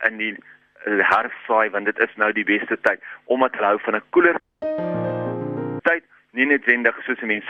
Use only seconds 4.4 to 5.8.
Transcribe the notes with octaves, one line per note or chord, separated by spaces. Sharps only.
D#4 D#5
F3 D5
A#2
C5
F3
C4 G#4
D3
C4 A#4